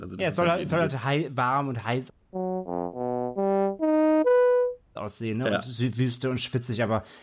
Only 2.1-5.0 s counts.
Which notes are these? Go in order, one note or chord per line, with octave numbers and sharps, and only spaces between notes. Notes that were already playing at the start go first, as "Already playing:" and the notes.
F#3
F2
B2
G3
D#4
B4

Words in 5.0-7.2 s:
aussehen, ne? Ja. Und Wü- Wüste und schwitzig, aber